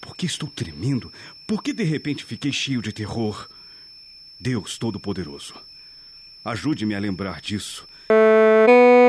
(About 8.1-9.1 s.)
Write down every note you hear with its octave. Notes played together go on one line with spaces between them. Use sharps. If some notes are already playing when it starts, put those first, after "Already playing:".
Already playing: A3
B3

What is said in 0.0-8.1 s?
por que estou tremendo? Por que de repente fiquei cheio de terror? Deus Todo-Poderoso, ajude-me a lembrar disso,